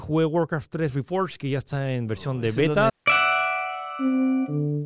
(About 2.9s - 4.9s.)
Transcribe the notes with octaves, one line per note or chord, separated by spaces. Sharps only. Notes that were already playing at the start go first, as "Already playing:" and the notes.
D5 E5 F#5
C4
D3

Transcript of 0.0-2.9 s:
Jugué Warcraft 3 Reforged, que ya está en versión de beta.